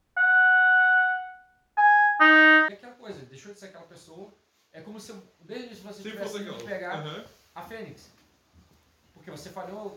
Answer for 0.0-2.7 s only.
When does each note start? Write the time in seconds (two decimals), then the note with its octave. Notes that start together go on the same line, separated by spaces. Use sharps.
0.17 F#5
1.77 G#5
2.20 D#4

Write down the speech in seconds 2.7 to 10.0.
é aquela coisa, deixou de ser aquela pessoa. É como se desde você Se tivesse aquela. pegar Aham. a Fênix. Porque você falhou